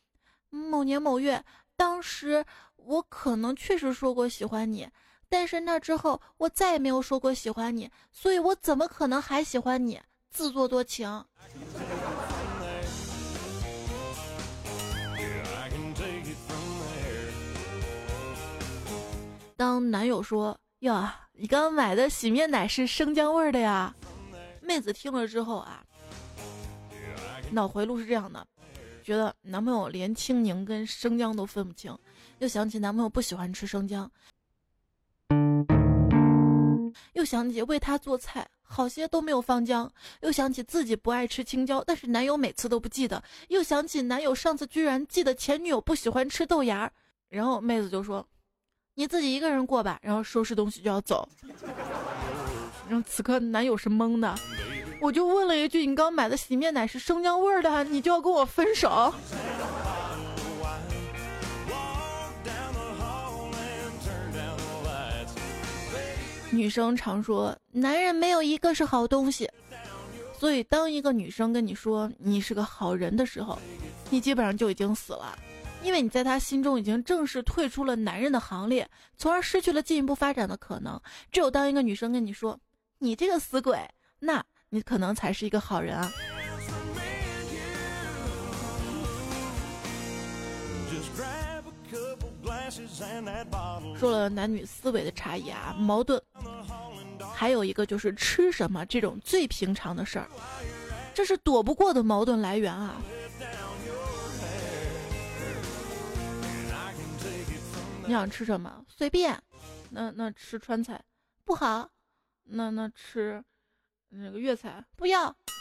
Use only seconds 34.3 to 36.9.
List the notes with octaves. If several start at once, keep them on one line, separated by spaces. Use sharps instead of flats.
D3
D2 A2 D#3
D3 A#3